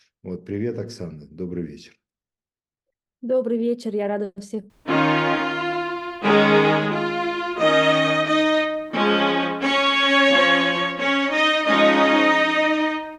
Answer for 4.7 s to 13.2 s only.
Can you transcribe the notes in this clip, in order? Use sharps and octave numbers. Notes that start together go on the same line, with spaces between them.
D#3 C#4 F4
D#3 G#3 C#4 G#4
F4
D#3 C#4 D#4 D#5
D#4 D#5
F3 G#3 C#4
C#4 C#5
F3 C#4
C#4 C#5
D#4 D#5
F3 G#3 C#4 D#4 D#5